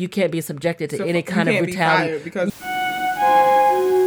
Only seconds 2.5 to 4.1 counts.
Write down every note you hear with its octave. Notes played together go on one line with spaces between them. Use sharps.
F#5
C5 G#5
F#4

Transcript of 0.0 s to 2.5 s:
you can't be subjected to so any kind of retaliation.